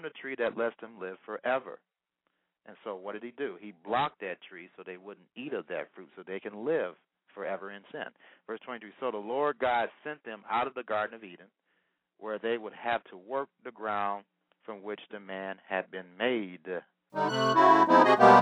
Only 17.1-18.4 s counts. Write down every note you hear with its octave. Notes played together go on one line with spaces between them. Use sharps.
D3 G3 D#4
C3 A3 F#6
C#3 A3 E4 F#4
F3 G#3 B3 C4 D#4 E4
C3 F#4 G#4 D#5
B2 G3 G#3 A#3 B3 G4